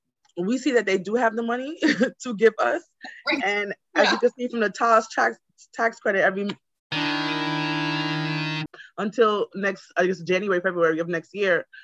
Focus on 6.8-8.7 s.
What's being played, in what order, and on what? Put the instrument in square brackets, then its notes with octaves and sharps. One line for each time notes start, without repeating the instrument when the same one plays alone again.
[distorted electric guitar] D#3 [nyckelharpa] D4 E4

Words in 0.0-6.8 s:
we see that they do have the money to give us. And yeah. as you can see from the TAS tax tax credit every